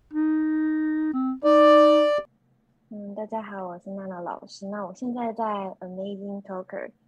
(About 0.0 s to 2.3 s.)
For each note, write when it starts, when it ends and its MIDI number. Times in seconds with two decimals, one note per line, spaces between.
0.14 1.11 63
1.13 1.33 60
1.44 2.05 63
1.44 2.18 74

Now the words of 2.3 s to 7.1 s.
嗯，大家好，我是娜娜老师。那我现在在 Amazing Talker，